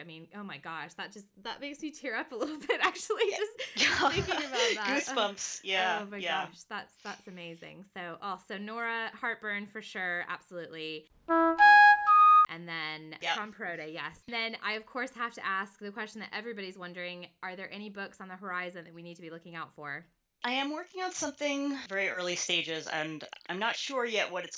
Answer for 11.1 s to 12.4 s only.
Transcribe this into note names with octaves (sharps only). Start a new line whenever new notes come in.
E4
G#5
D#6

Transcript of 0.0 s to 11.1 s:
I mean, oh my gosh, that just that makes me tear up a little bit actually Yeah. just thinking about that. Goosebumps. Yeah. Oh my yeah. gosh, that's that's amazing. So oh, also Nora Heartburn for sure, absolutely.